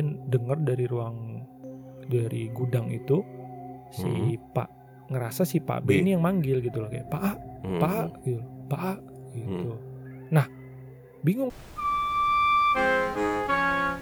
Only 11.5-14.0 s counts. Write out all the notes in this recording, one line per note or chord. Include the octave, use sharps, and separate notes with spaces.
D6
F3 G#3 C4 C5
G#2 G#4
F3 C#4 C#5